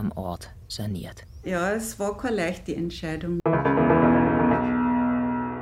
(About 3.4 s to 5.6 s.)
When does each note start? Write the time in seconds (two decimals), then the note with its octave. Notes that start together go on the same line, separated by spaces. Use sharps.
3.46 E3
3.53 C#2 C#3
3.65 C#2 C#3
3.77 E2 E3
3.90 E2 E3
4.02 B1 B2
4.14 B1 B2
4.27 B1 B2
4.39 B1 B2
4.51 B1 B2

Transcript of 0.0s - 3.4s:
am Ort saniert. Ja, es war keine leichte Entscheidung,